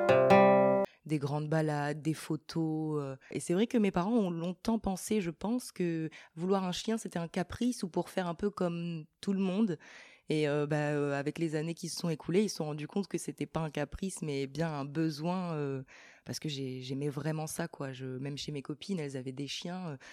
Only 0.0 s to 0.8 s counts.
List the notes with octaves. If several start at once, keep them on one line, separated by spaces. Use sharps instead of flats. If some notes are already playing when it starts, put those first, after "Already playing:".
Already playing: G3 F4
C3
G3